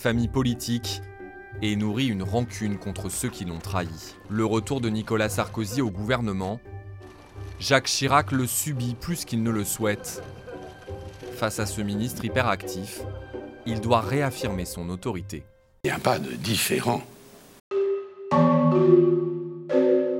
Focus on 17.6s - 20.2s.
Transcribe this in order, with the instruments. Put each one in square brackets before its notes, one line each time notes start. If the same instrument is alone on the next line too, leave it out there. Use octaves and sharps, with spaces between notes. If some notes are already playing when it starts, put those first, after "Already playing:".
[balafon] G4
D#3 E3 B3 D5 A5 C#6
F4 F#4
C4 F#4 B4 C5 D5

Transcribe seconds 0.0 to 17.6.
famille politique et nourrit une rancune contre ceux qui l'ont trahi. Le retour de Nicolas Sarkozy au gouvernement, Jacques Chirac le subit plus qu'il ne le souhaite. Face à ce ministre hyperactif, il doit réaffirmer son autorité. Il n'y a pas de différent